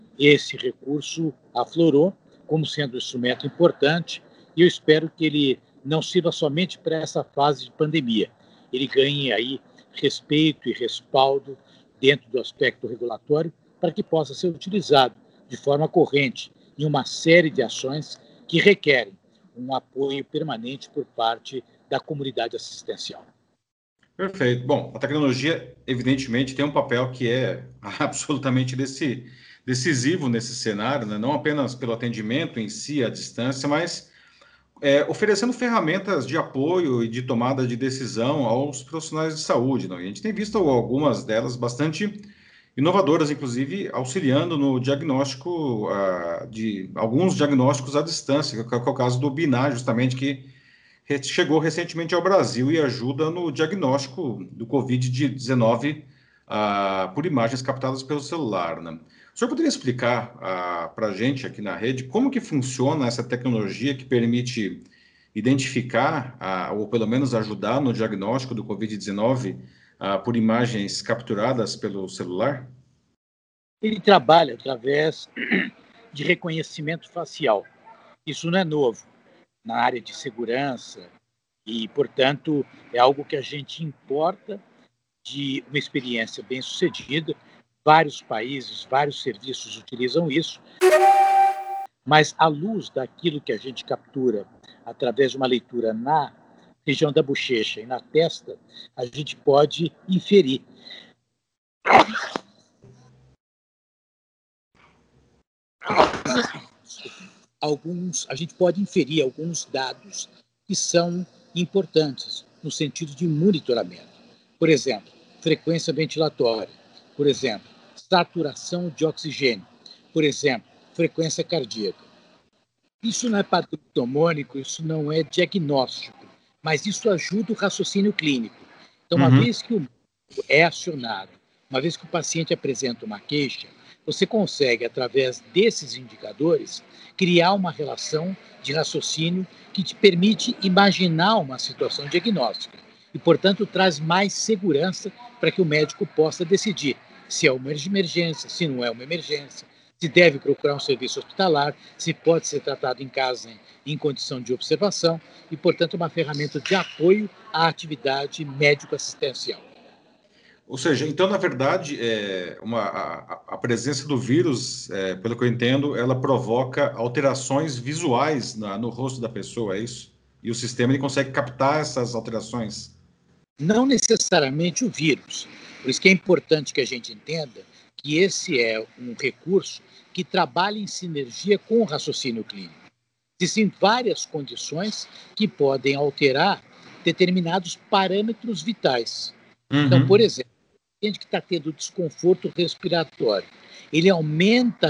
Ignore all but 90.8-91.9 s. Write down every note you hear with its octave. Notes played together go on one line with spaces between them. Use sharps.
F#4
D#5
G5